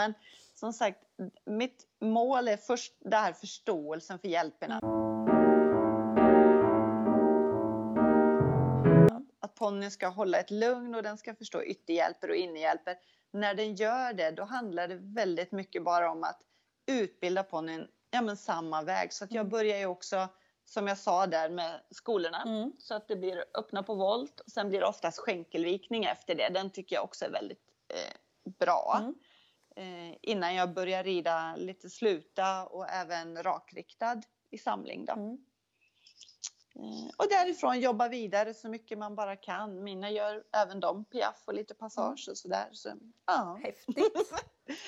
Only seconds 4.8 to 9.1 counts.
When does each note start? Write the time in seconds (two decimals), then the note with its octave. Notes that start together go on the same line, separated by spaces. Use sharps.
4.82 A2
5.27 F#3 A#3 D#4 G4
5.71 A2
6.16 F#3 A#3 D#4 G4
6.61 A2
7.05 F#3 A#3 D#4 G4
7.51 A2
7.95 F#3 A#3 D#4 G4
8.40 F1
8.84 C#3 E3 G#3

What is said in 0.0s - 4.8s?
Men som sagt, mitt mål är först det här förståelsen för hjälperna.